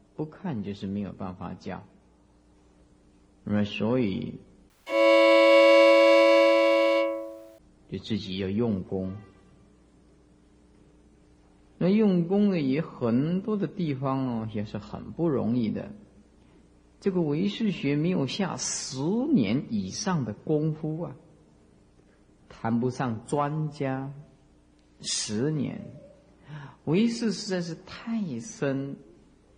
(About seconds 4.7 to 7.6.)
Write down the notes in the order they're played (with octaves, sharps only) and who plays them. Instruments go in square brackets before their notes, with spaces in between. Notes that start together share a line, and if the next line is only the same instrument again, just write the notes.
[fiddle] E4 C#5